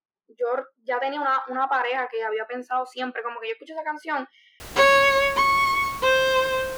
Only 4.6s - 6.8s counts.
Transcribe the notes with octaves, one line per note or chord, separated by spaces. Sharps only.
C#5
C#6
C5